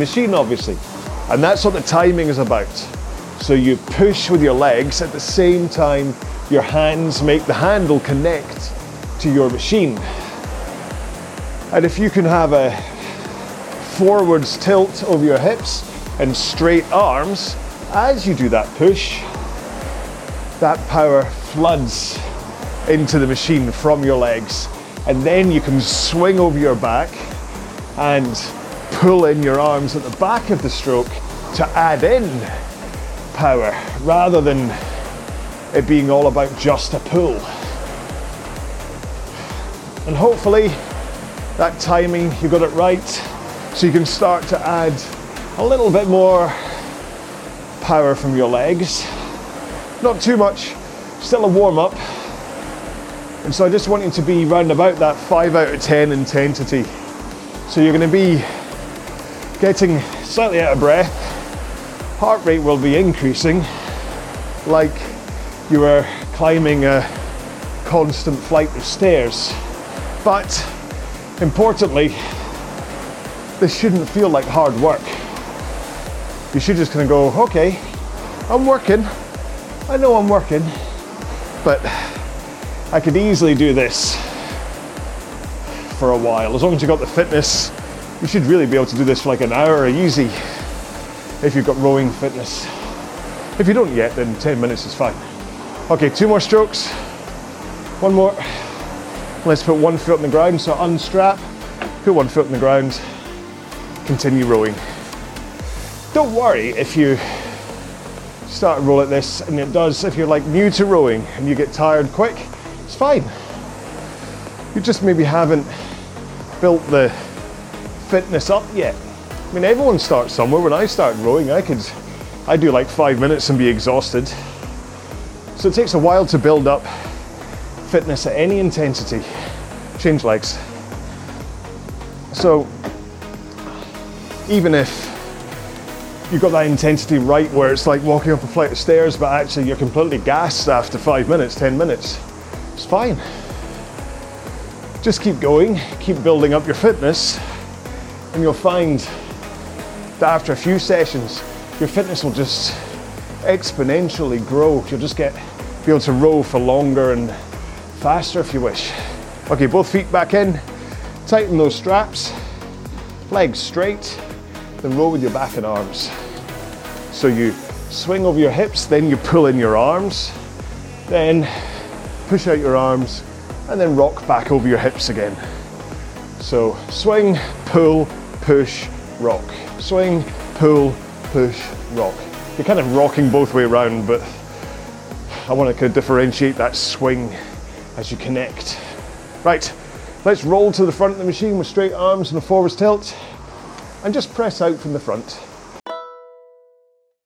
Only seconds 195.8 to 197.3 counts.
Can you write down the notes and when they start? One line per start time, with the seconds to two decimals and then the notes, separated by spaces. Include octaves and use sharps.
195.86 B4 E5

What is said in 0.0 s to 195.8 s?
machine, obviously. And that's what the timing is about. So you push with your legs at the same time your hands make the handle connect to your machine. And if you can have a forwards tilt over your hips and straight arms, as you do that push, that power floods into the machine from your legs. And then you can swing over your back and pull in your arms at the back of the stroke to add in power rather than it being all about just a pull. And hopefully that timing, you got it right, so you can start to add a little bit more power from your legs. Not too much, still a warm up. And so I just want you to be round about that 5 out of 10 intensity. So you're going to be getting slightly out of breath. Heart rate will be increasing like you were climbing a constant flight of stairs. But importantly, this shouldn't feel like hard work you should just kind of go, okay, I'm working. I know I'm working, but I could easily do this for a while. As long as you've got the fitness, you should really be able to do this for like an hour easy if you've got rowing fitness. If you don't yet, then 10 minutes is fine. Okay, two more strokes. One more. Let's put one foot on the ground. So unstrap, put one foot on the ground, continue rowing. Don't worry if you start to roll at this and it does, if you're like new to rowing and you get tired quick, it's fine. You just maybe haven't built the fitness up yet. I mean, everyone starts somewhere. When I started rowing, I could, I do like five minutes and be exhausted. So it takes a while to build up fitness at any intensity. Change legs. So even if you've got that intensity right where it's like walking up a flight of stairs, but actually you're completely gassed after five minutes, 10 minutes. It's fine. Just keep going, keep building up your fitness, and you'll find that after a few sessions, your fitness will just exponentially grow. You'll just get be able to row for longer and faster if you wish. Okay, both feet back in, tighten those straps, legs straight, then row with your back and arms. So you swing over your hips, then you pull in your arms, then push out your arms, and then rock back over your hips again. So swing, pull, push, rock. Swing, pull, push, rock. You're kind of rocking both way around, but I want to kind of differentiate that swing as you connect. Right, let's roll to the front of the machine with straight arms and a forward tilt and just press out from the front.